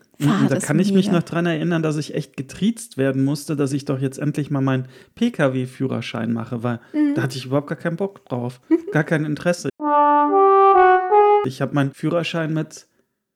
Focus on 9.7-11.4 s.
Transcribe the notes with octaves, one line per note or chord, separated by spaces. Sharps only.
D4
G4
F#4
G#4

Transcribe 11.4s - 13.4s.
Ich habe meinen Führerschein mit